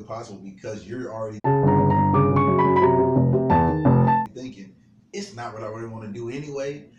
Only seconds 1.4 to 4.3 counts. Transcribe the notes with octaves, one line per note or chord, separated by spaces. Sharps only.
C#3 A5
G1 A#5
G1
A#5
G1
C#3 D6
C#3
C#6
F#2
B5
F#2
B5
C3 A#5
C3
F1
C3
E2 A5
D#3
F1
A5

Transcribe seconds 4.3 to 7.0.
thinking it's not what I really want to do anyway.